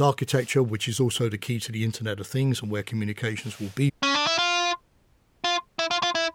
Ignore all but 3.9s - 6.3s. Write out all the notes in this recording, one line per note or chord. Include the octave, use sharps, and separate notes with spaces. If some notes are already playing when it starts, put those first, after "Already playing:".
C#4
D4
E4
F4
F4
E4
F4
F4
E4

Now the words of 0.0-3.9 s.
architecture, which is also the key to the Internet of Things and where communications will be